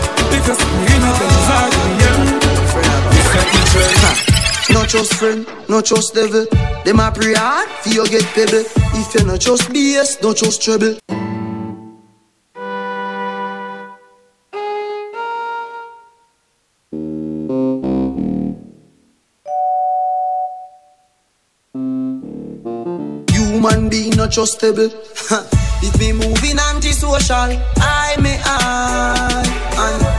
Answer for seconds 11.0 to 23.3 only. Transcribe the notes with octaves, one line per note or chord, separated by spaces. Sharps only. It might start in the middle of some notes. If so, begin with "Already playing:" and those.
F#2 A2 G3 A3 E4 A5
G3 B4
G#4
A#4
D#2
C3
C2
D#1
D5 F#5
C3
D1
A#2
F3
D2